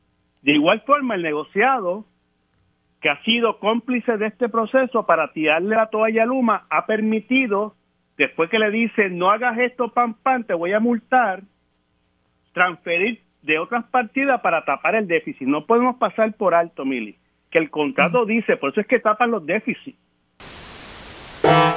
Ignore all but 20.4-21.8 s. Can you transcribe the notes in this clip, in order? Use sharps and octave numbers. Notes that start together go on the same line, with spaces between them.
D#3 E3 A4 E5 F5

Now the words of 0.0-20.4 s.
De igual forma, el negociado que ha sido cómplice de este proceso para tirarle la toalla a Luma ha permitido después que le dice no hagas esto, pam, pam, te voy a multar, transferir de otras partidas para tapar el déficit. No podemos pasar por alto, Mili, que el contrato dice, por eso es que tapan los déficits.